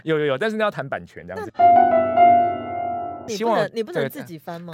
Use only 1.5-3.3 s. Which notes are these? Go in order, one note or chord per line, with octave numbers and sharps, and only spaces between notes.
F5
F#5
E5
F5